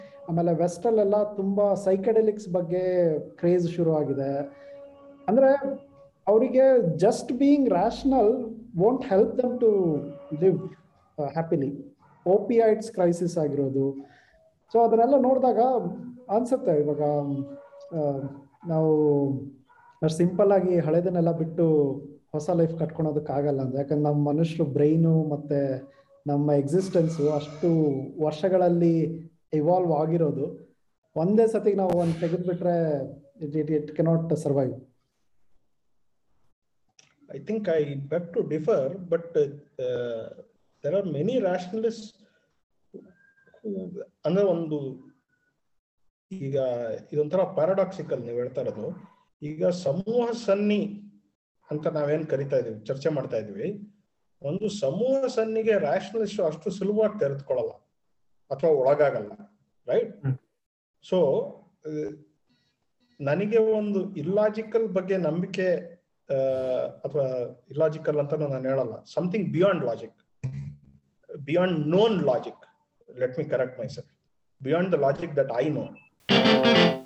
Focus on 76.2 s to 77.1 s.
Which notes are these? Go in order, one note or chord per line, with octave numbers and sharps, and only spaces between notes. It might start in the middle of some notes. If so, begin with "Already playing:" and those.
C3 G3 A#3
A3 C4
A#3
F3 A3